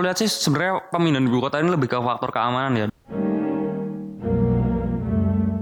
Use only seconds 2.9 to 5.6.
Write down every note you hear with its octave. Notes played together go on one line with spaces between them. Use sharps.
D#3 G3 A3 A#3 C#4
B1 F2 B2 F#3 G3 A#3
C#2 F#2 G3 A3